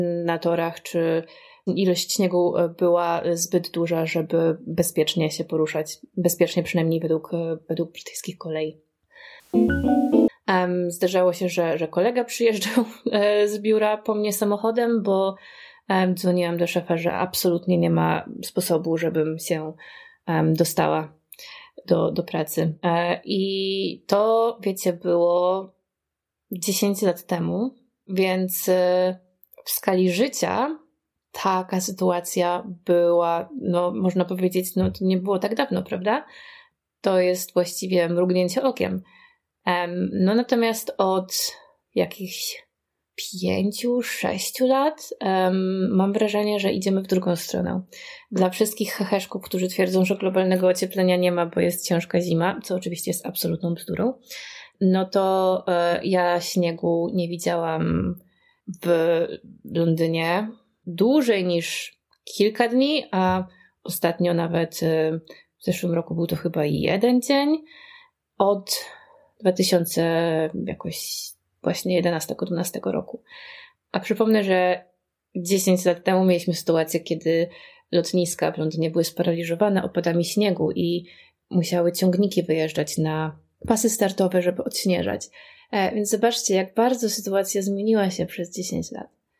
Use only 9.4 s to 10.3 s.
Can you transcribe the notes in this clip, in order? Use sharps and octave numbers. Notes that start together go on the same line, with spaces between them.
A3 B3 F4
E2 C#4 F#6
B3 C#4 D4 F#5
A#3 C4 C#4 D#4 E4 A4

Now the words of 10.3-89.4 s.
Zdarzało się, że, że kolega przyjeżdżał e, z biura po mnie samochodem, bo dzwoniłam do szefa, że absolutnie nie ma sposobu, żebym się dostała do, do pracy. E, I to, wiecie, było 10 lat temu, więc e, w skali życia taka sytuacja była, no można powiedzieć, no to nie było tak dawno, prawda? To jest właściwie mrugnięcie okiem. No natomiast od jakichś pięciu, sześciu lat um, mam wrażenie, że idziemy w drugą stronę. Dla wszystkich heheszków, którzy twierdzą, że globalnego ocieplenia nie ma, bo jest ciężka zima, co oczywiście jest absolutną bzdurą, no to e, ja śniegu nie widziałam w Londynie dłużej niż kilka dni, a ostatnio nawet y, w zeszłym roku był to chyba jeden dzień od 2000 jakoś właśnie 11-12 roku. A przypomnę, że 10 lat temu mieliśmy sytuację, kiedy lotniska w Londynie były sparaliżowane opadami śniegu i musiały ciągniki wyjeżdżać na pasy startowe, żeby odśnieżać. E, więc zobaczcie, jak bardzo sytuacja zmieniła się przez 10 lat